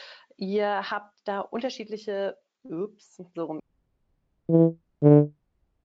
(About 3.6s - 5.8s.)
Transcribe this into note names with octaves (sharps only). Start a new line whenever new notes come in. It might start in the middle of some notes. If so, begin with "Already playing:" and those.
E3
D3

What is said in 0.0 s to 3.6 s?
Ihr habt da unterschiedliche Ups, so rum.